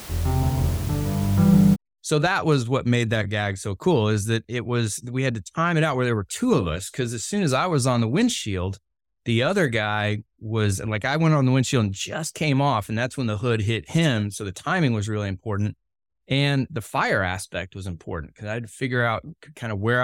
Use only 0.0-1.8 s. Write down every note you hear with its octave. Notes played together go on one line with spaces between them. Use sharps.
E1
C3
D2
E1
G1
D3
G2
G1
G1 E3 G3
D3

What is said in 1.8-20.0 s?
So that was what made that gag so cool is that it was, we had to time it out where there were two of us. Cause as soon as I was on the windshield, the other guy was like, I went on the windshield and just came off. And that's when the hood hit him. So the timing was really important. And the fire aspect was important because I had to figure out kind of where